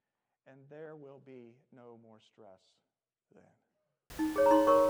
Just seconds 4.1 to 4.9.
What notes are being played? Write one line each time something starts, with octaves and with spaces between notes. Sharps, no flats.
D#4
G#4 C#5
A#5
D#4 C6
A#4 C#5 C#6